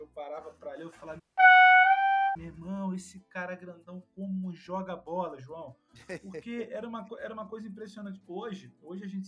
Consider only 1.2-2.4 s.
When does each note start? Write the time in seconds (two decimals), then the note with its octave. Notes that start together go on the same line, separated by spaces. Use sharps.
1.39 F#5
1.85 G5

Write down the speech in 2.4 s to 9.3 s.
meu irmão, esse cara grandão, como joga bola, João? Porque era uma, era uma coisa impressionante. Hoje, hoje a gente